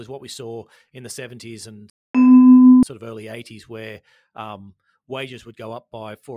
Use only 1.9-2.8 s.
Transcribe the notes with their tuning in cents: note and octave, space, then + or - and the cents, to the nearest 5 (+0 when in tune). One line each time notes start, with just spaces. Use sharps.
B3 +45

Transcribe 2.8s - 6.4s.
sort of early 80s, where um, wages would go up by four